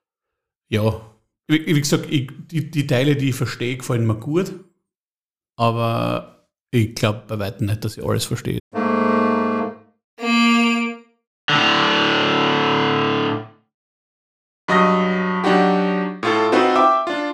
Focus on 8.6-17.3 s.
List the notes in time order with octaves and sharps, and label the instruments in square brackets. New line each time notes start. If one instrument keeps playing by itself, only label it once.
[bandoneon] G#2 A3 A#3
[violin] A#3 D7
[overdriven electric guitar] A2 D3
[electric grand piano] G2 F#3 D#5 D#6 A#6
F#3 D4 D#4 F#4 G4
A2 F4 A4
C4 D#4 F4 F#4 B4
E5 G5 D6 E6
D4 F4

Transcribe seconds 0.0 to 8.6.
ja, wie, wie gesagt, ich, die, die Teile, die ich verstehe, gefallen mir gut. Aber ich glaube bei weitem nicht, dass ich alles verstehe.